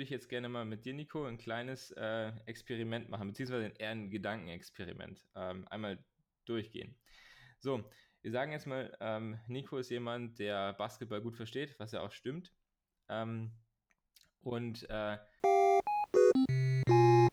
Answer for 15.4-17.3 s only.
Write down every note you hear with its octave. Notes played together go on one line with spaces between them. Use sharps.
G4 F5 G5
G#5
F#4 G#4 B4
C4
C3
B2 F4 G#5